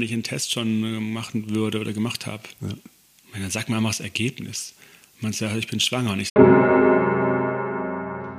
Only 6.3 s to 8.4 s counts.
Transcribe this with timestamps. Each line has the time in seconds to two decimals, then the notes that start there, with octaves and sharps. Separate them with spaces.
6.36 F#2 C3 G#3